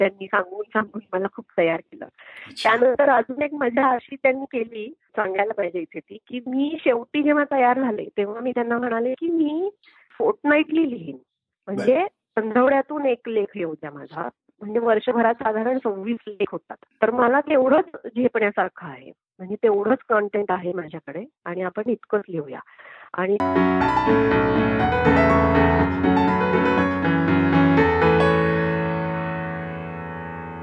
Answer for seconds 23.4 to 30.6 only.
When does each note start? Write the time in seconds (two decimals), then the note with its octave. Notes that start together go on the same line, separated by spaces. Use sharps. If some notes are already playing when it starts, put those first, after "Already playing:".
Already playing: F#2 F#3 C#4 E5 F#5 B5
23.56 F#3 C#4
23.80 B1 A5
23.88 B5
23.97 A5
24.06 A2 A3 C#4
24.31 B1
24.56 A2 A3 C#4
24.79 E1 F#5
24.92 B4
25.05 E2 C#3 A3 A4
25.16 E5
25.30 E1 C#6
25.55 E2 C#3 A3
25.79 F#2
26.03 F#3 A3 C#4 F#5
26.17 A5
26.28 F#2 B5
26.41 B4
26.53 F#3 A3 C#4 A4
26.65 B4
26.77 F#2 C#5
27.02 E3 C#4
27.28 F#2
27.53 E3 C#4
27.77 E2 A4
28.02 E3 A3 B4
28.20 C#5